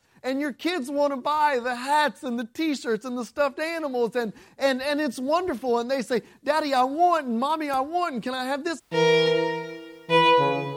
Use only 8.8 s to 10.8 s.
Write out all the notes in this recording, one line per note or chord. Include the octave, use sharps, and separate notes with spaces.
E3 A#4
E3 B4
C#3